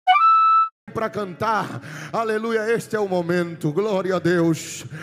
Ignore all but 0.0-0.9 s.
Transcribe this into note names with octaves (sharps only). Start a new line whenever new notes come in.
F#5
D6
E6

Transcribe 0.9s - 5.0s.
para cantar, aleluia, este é o momento. Glória a Deus,